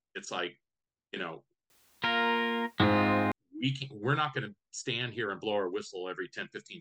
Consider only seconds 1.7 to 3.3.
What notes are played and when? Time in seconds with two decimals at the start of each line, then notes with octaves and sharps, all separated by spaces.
2.04 A#3 F4 A#4
2.80 G#2 G#3 C4 F4